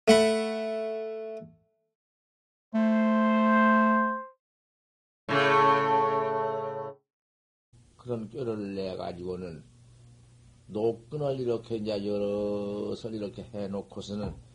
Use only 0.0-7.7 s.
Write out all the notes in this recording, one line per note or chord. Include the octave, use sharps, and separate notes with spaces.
A3 F#5 B5
A3 C5
A2 C#3 A3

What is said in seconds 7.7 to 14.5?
그런 뼈를 내가지고는 노끈을 이렇게 이제 여럿을 이렇게 해놓고서는